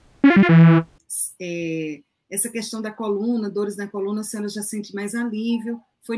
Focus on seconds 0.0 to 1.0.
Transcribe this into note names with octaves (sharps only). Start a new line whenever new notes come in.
C#4
F4
G3
F4
E3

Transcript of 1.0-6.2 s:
é, essa questão da coluna, dores na coluna, a senhora já sente mais alívio, foi